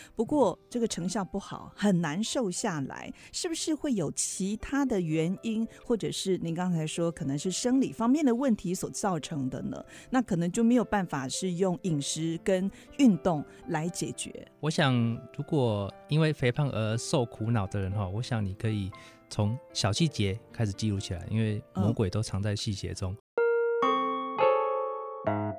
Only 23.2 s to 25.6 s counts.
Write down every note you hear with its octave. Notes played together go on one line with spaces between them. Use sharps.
A#4
C4 A4 C6 C#6 D#6
F#4 G#4 A4 C5 C#5 A5
G#2 E5 F5